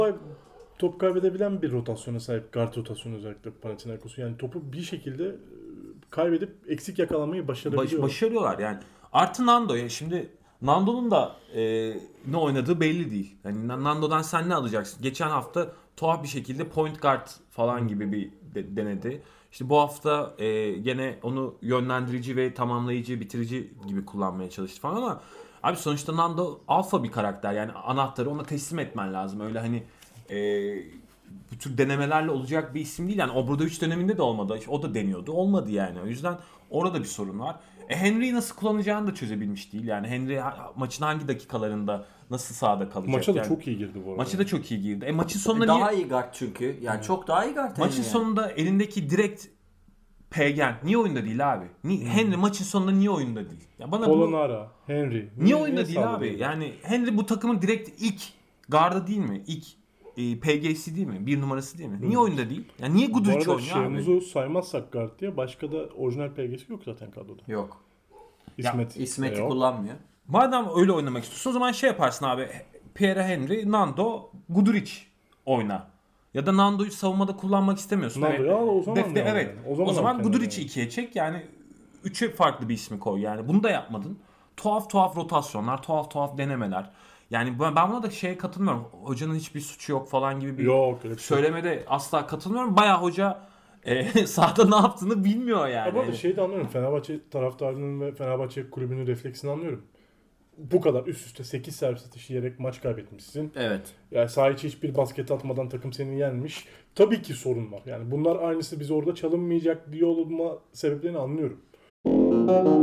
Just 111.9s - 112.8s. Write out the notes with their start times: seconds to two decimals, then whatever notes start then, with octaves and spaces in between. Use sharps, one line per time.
112.05 F1
112.18 F2
112.30 A#2
112.48 F#3
112.65 D#3